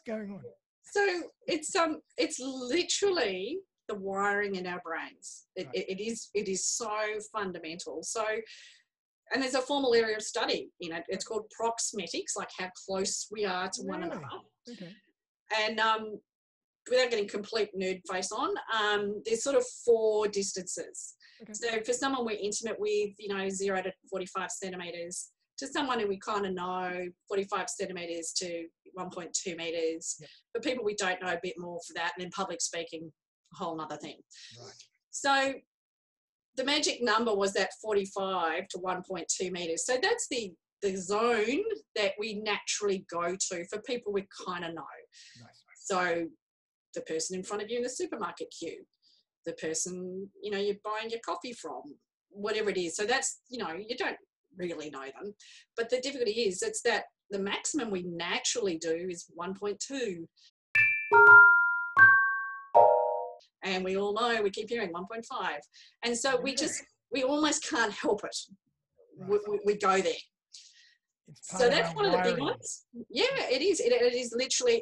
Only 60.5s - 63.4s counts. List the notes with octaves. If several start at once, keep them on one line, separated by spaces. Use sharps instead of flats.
A6 D7 E7
G#4 A#5 F6
B5 F6
C#6 G6
B4 D5 D#5 F5 G#5 A#5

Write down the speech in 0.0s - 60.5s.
going on? So it's um it's literally the wiring in our brains. It, right. it, it is it is so fundamental. So and there's a formal area of study in it. It's called proxemetics, like how close we are to really? one another. Okay. And um, without getting complete nerd face on, um, there's sort of four distances. Okay. So for someone we're intimate with, you know, zero to 45 centimeters, to someone who we kind of know, 45 centimeters to 1.2 meters. Yep. For people we don't know, a bit more for that. And then public speaking, a whole other thing. Right. So the magic number was that 45 to 1.2 meters. So that's the the zone that we naturally go to for people we kind of know. Nice. So the person in front of you in the supermarket queue, the person, you know, you're buying your coffee from, whatever it is. So that's, you know, you don't really know them. But the difficulty is it's that the maximum we naturally do is 1.2.